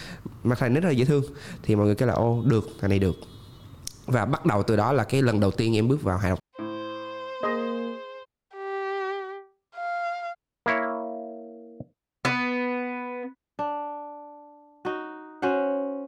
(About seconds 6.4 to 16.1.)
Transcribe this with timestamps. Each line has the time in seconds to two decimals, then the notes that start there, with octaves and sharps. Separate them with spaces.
6.59 A2 C5
7.43 A#3 G#4 D#5 C6
8.55 G4
9.75 F5
10.66 A#3 E4 C#5
12.25 B3
13.59 D4
14.85 D#4 F#4
15.42 C#4 F#4 C5 F#5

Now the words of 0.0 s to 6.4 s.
Mà thằng này rất là dễ thương. Thì mọi người kêu là ô được thằng này được. Và bắt đầu từ đó là cái lần đầu tiên em bước vào hài độc